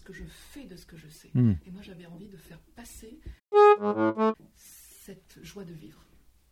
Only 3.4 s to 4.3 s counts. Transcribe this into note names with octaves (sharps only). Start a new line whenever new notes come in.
G#4
G#2
A2
A3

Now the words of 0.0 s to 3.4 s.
que je fais de ce que je sais. Hmm. Et moi, j'avais envie de faire passer